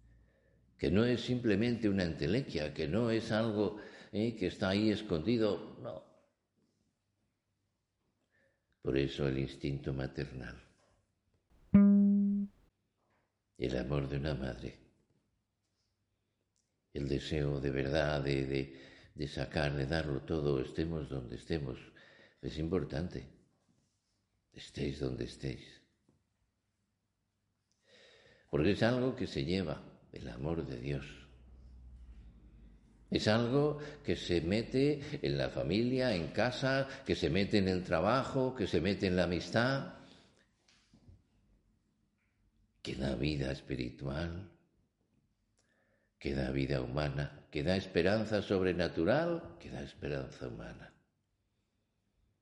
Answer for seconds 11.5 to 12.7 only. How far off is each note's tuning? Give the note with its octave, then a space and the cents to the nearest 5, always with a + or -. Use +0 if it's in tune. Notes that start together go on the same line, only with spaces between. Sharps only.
G3 +45